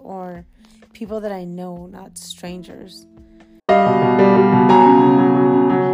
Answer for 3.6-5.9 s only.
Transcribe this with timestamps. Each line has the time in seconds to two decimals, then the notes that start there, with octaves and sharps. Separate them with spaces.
3.69 G3 D#5 F5
3.86 B2
4.02 B2
4.19 G3
4.36 G3
4.52 B2
4.69 F#3 G#5 A#5
4.86 C#3
5.03 C#3
5.19 F#3
5.35 F#3
5.53 C#3
5.69 F#3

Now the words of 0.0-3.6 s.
or people that I know, not strangers.